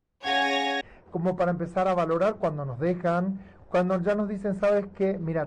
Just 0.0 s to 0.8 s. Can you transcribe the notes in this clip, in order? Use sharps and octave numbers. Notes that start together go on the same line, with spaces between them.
C#4 G#4 C#5 F5 F#5 G#5 A#6